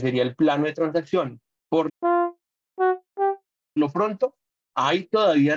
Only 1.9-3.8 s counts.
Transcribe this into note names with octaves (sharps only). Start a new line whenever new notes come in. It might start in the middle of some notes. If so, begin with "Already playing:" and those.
F4
F#4
G4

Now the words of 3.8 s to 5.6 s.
lo pronto, ahí todavía